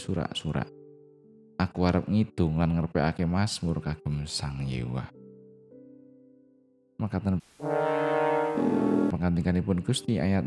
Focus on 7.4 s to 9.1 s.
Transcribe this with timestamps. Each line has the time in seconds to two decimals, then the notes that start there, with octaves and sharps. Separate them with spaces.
7.61 D3 D#3
8.56 E1 A#2 A3 C#4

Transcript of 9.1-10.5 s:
pengantikanipun Gusti ayat